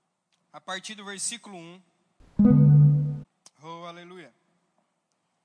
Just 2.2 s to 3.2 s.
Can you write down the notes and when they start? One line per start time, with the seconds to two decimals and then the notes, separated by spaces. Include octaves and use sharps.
2.39 G#3
2.45 B3
2.50 D3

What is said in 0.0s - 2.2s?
a partir do versículo 1.